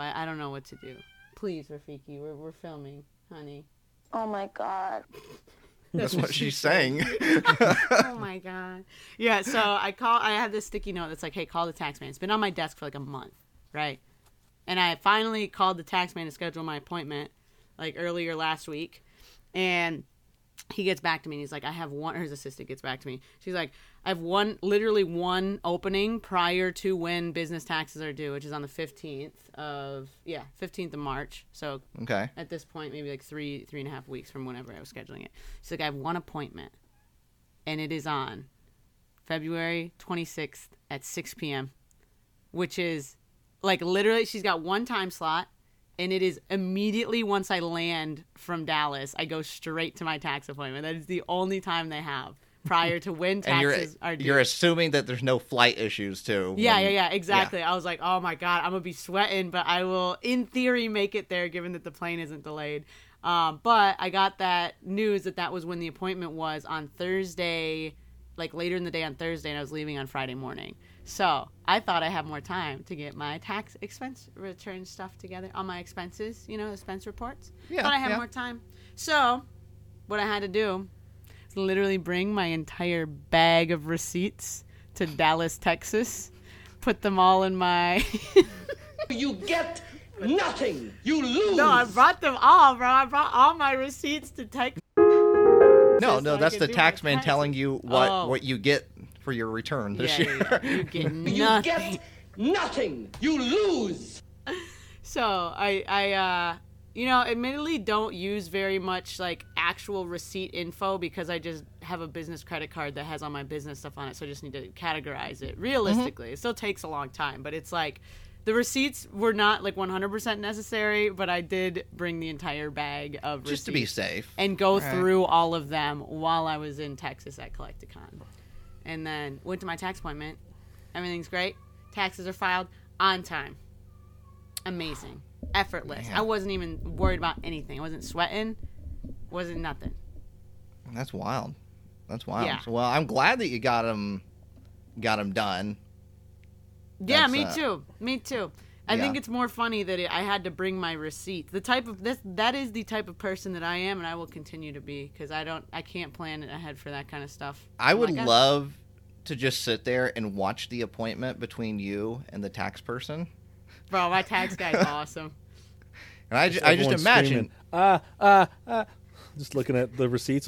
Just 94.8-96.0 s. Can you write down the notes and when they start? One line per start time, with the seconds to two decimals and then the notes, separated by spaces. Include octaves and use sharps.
94.97 F4 G#4
95.34 G#4
95.45 G4 A#4
95.60 G#4 C5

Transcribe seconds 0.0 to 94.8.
I, I don't know what to do. Please, Rafiki, we're, we're filming, honey. Oh my god. That's what she's saying. oh my god. Yeah, so I call. I have this sticky note that's like, "Hey, call the tax man." It's been on my desk for like a month, right? And I finally called the tax man to schedule my appointment, like earlier last week, and he gets back to me and he's like, "I have one." His assistant gets back to me. She's like, "I have one, literally one opening prior to when business taxes are due, which is on the fifteenth of yeah, fifteenth of March. So okay. at this point, maybe like three, three and a half weeks from whenever I was scheduling it. She's like, I have one appointment, and it is on February 26th at 6 p.m., which is like literally, she's got one time slot, and it is immediately once I land from Dallas, I go straight to my tax appointment. That is the only time they have prior to when And you're taxes are due. you're assuming that there's no flight issues too. Yeah, when- yeah, yeah, exactly. I was like, oh my god, I'm gonna be sweating, but I will, in theory, make it there, given that the plane isn't delayed. Um, but I got that news that that was when the appointment was on Thursday, like later in the day on Thursday, and I was leaving on Friday morning. So I thought I had more time to get my tax expense return stuff together on my expenses, you know, expense reports. Yeah, thought I had yeah. more time. So what I had to do literally bring my entire bag of receipts to Dallas, Texas, put them all in my. You get nothing. You lose. no, I brought them all, bro. I brought all my receipts to Texas.